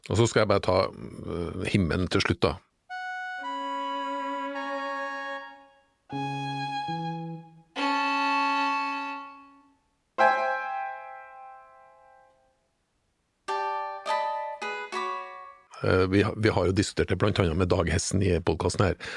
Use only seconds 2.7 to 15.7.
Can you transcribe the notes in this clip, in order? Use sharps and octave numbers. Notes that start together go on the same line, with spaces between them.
F#5
C#4 B5
C#5 G#5 A#5
C#3 G#5
E3
C#4 A5
C5 E5 G5 G#5
G4 D5 A5
D5 D#5 A5 B5
G#4 B4
F#4 C#5 B5 D6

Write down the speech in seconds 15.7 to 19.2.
Uh, vi, vi har jo diskutert det annet med Dag Hessen i podkasten her.